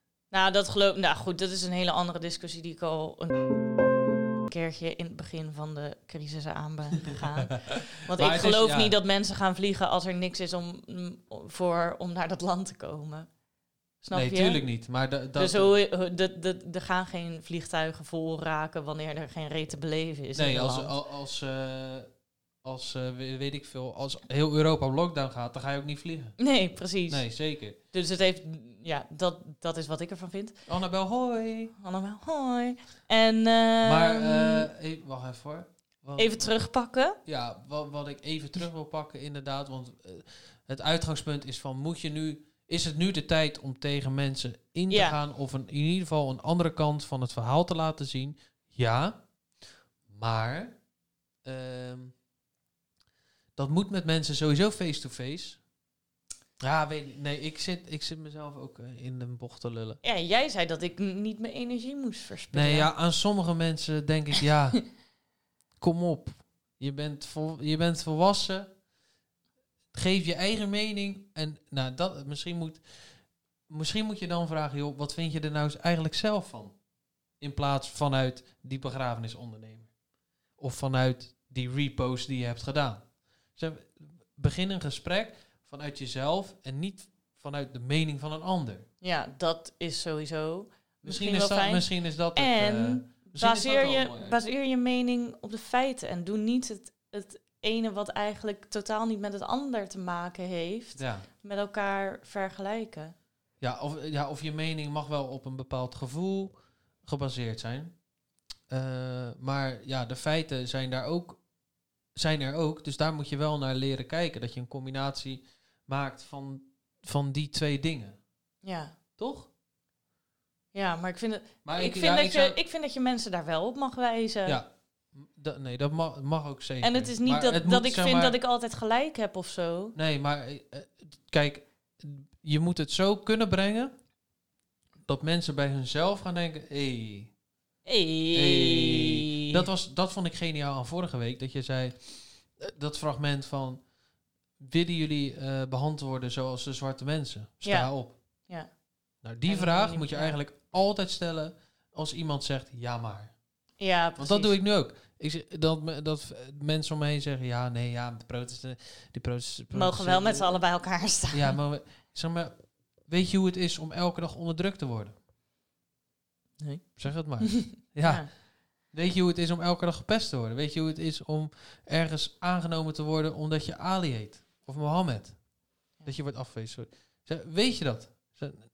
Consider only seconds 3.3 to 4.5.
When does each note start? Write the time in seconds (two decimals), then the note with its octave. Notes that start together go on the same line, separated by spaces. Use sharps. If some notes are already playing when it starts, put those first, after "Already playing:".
Already playing: C3 C5
3.50 A3
3.78 C3 C5
4.07 A3